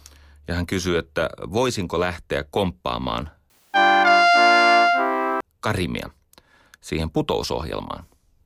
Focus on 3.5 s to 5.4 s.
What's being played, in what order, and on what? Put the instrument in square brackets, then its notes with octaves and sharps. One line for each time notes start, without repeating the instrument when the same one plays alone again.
[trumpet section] G3 D4 F4 G5
F5
A#3 D4 F4
C4 E4 G4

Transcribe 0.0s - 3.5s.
Ja hän kysyi, että voisinko lähteä komppaamaan